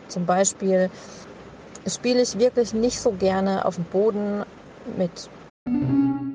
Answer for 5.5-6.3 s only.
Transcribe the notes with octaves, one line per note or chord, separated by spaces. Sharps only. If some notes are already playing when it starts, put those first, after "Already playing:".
B3
D4
C3
C#4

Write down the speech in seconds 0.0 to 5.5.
Zum Beispiel spiele ich wirklich nicht so gerne auf dem Boden mit